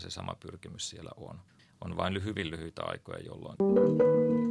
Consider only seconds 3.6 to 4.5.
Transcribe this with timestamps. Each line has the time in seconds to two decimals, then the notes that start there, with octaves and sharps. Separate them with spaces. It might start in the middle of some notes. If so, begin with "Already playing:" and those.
Already playing: G3
3.69 A#3
3.76 B4
3.83 D#3
4.00 D#3 B4
4.14 A#3
4.29 A#3